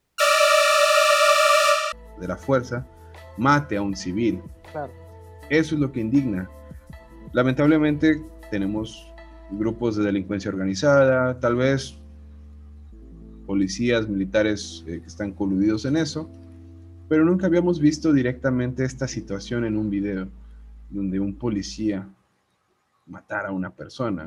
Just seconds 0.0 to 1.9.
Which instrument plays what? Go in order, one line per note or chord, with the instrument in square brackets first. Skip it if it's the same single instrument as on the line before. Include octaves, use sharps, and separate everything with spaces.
[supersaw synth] D5 D#5 D6 E6 F6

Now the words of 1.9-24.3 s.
de la fuerza, mate a un civil. Claro. Eso es lo que indigna. Lamentablemente tenemos grupos de delincuencia organizada, tal vez policías, militares eh, que están coludidos en eso, pero nunca habíamos visto directamente esta situación en un video donde un policía matara a una persona,